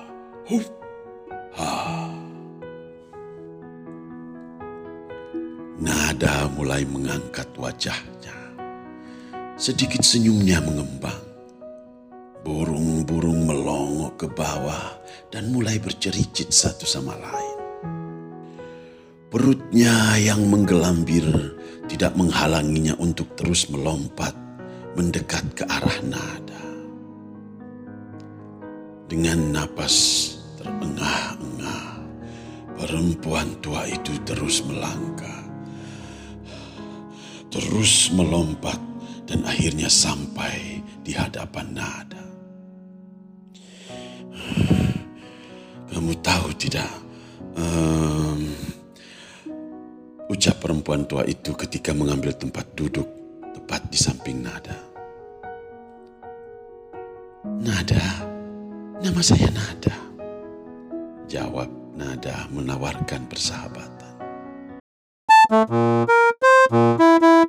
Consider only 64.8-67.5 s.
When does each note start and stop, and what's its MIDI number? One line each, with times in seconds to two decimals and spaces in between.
65.29 65.44 81
65.51 65.63 57
65.70 66.03 46
66.08 66.30 70
66.43 66.65 72
66.72 66.95 46
66.99 67.17 64
67.21 67.43 64